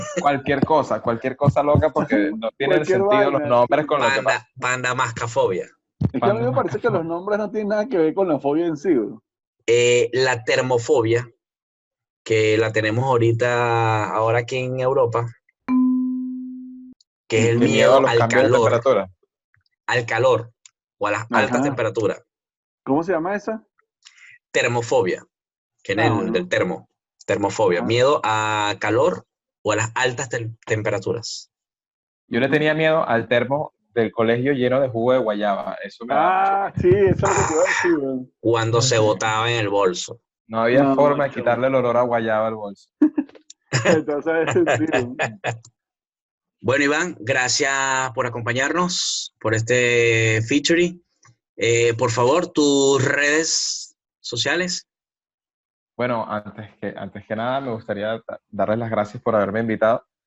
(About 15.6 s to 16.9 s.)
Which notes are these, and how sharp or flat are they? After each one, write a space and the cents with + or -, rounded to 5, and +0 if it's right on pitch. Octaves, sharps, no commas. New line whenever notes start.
C4 -45